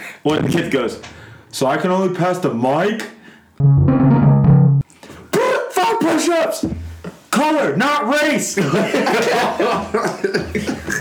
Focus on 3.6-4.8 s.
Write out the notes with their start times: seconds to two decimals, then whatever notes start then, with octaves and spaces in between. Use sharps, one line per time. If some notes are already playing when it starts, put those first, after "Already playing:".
Already playing: C#3
3.77 F2
3.88 C4
4.00 C#3 C4
4.10 A#3
4.22 C#3 G#3
4.44 C#3 F3